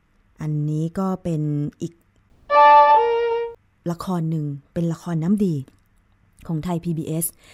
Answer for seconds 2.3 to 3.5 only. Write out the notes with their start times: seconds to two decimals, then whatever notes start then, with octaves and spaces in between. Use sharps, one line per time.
2.51 D5 A5
2.97 A#4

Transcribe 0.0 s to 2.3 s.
อันนี้ก็เป็นอีก